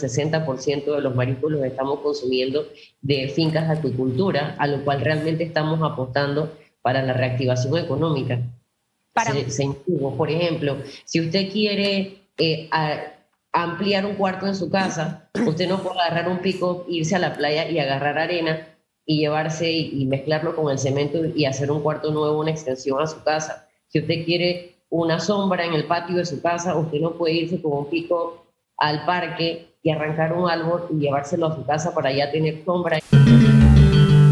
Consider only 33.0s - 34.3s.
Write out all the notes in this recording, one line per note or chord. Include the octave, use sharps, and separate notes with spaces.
C#3 A3
C#3 A#3
C#3 A3
C#2
D3 G3
D3
D3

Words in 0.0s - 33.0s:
60% de los mariscos los estamos consumiendo de fincas de acuicultura, a lo cual realmente estamos apostando para la reactivación económica. Por ejemplo, si usted quiere eh, ampliar un cuarto en su casa, usted no puede agarrar un pico, irse a la playa y agarrar arena y llevarse y, mezclarlo con el cemento y hacer un cuarto nuevo, una extensión a su casa. Si usted quiere una sombra en el patio de su casa, usted no puede irse con un pico al parque y arrancar un árbol y llevárselo a su casa para ya tener sombra